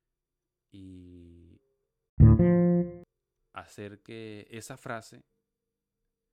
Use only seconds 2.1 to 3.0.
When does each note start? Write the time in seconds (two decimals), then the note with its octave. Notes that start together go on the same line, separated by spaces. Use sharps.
2.20 D2 A2
2.39 F3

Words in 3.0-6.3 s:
hacer que esa frase